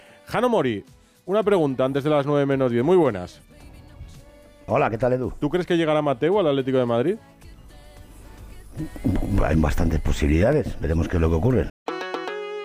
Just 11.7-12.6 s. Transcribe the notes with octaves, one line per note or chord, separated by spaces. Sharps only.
E3 F#4
F#3
E3
F#3 G#4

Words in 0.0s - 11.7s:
Jano Mori, una pregunta antes de las 9 menos 10. Muy buenas. Hola, ¿qué tal Edu? ¿Tú crees que llegará Mateo al Atlético de Madrid? Hay bastantes posibilidades, veremos qué es lo que ocurre.